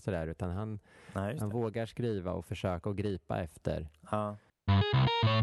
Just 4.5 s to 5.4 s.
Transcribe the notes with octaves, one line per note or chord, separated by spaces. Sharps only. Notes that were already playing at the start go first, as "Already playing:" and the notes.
G2
G#4
C2
A#4
A2 C#5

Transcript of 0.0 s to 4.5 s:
sådär, utan han, Nej, han vågar skriva och försöka och gripa efter. Ja,